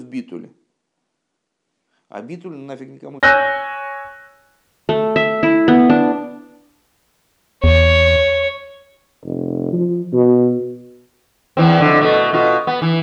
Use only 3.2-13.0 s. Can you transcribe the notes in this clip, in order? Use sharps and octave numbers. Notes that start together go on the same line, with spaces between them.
C#5 G#5 E6 F#6 G6 A#6
A3
E5
E4
B3
D4
E2 C#5
F1
F3
B2
E2 E3 C4
F2 B2 D3
B2 A3
B2 F4
B3
E3